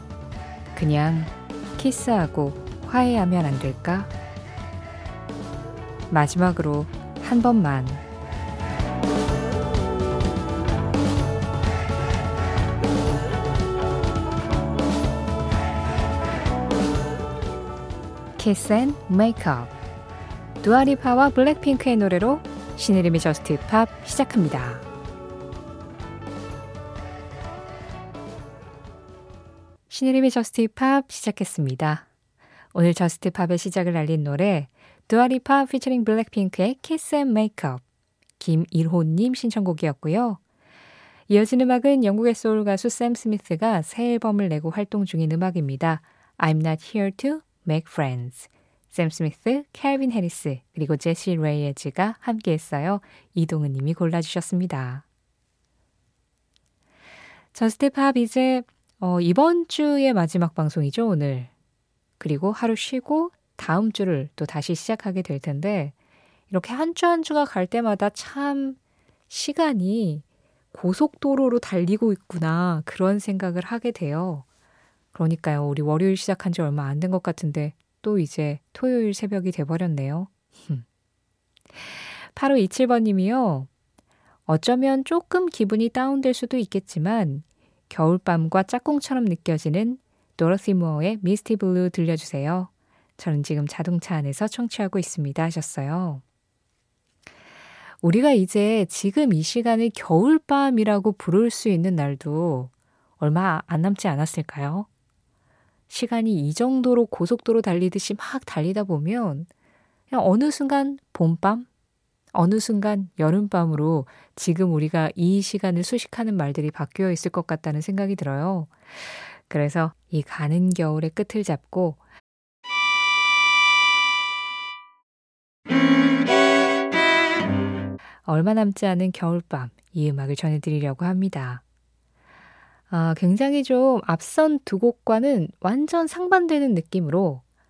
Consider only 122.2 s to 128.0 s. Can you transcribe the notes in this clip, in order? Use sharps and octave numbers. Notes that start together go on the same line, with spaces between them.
B5 D6
E3 A#3 C4 C#4
C#4 G4 B4 C#5 E5 F#5
E4 F#4 D#5
G2 C3